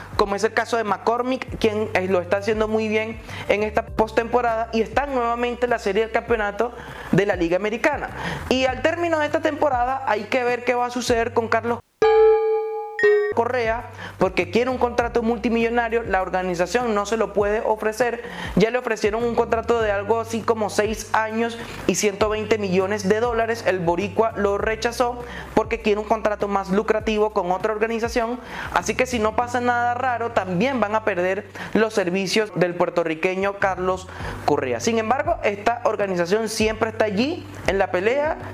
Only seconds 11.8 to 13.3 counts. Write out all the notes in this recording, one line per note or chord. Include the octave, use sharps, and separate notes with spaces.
A4 G#5
G#4 A#6